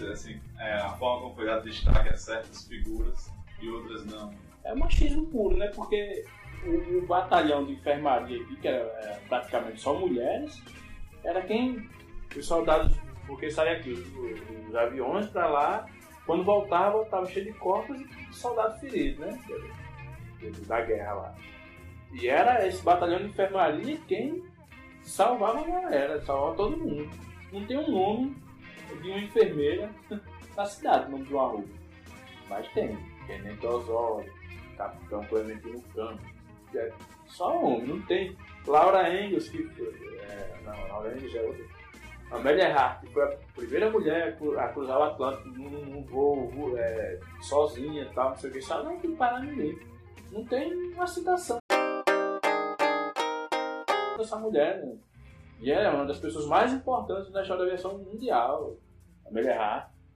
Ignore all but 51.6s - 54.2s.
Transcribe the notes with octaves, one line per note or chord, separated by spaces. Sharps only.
G3 C4 D#4 G4
G3 C4 D#4 G4
D#3 G#3 D4 G#4
D#3 G#3 D4 G#4
C4 D#4 A#4
C4 D#4 A#4
C3 G3 D4 G#4